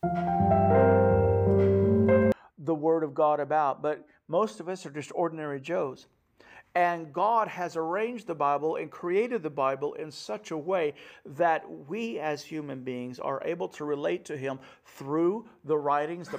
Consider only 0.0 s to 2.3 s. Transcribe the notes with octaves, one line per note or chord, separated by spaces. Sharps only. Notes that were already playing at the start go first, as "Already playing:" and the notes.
F3 F5
G5
G2
E5
A#4
C4 C5
G2
G3
A2
C5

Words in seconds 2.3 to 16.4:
the Word of God about. But most of us are just ordinary Joes. And God has arranged the Bible and created the Bible in such a way that we as human beings are able to relate to Him through the writings, the